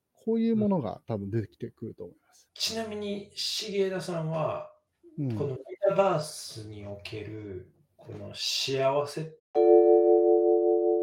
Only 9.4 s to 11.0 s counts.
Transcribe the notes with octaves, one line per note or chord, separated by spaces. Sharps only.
F4 A4 D5 F#5